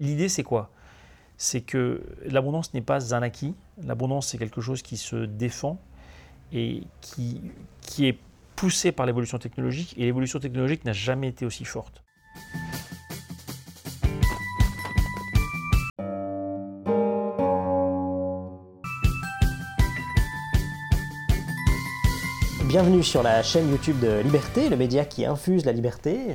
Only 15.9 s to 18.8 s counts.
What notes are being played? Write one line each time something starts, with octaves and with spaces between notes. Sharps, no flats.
G2
G3 G#3 A#4
F#2 C#4